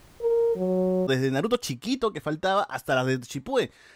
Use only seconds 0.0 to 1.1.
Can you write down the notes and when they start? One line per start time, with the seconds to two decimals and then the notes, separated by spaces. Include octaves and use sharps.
0.21 A#4
0.56 F#3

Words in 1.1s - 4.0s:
Desde Naruto chiquito que faltaba hasta las de Shippuden.